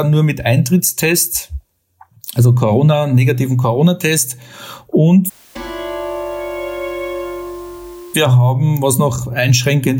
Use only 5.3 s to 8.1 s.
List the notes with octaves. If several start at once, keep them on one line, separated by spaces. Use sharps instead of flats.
F#1 D4 E4 F4 C#5